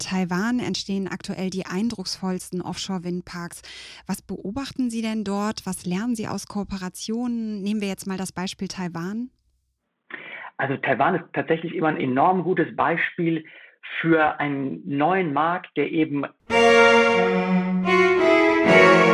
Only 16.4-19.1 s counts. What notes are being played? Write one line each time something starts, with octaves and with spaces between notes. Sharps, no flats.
A#3 A#4 C#5 F5
F#3
F4 F#4
E4 G#4 A4
E3 F3 A3 F#4 A#4 C#5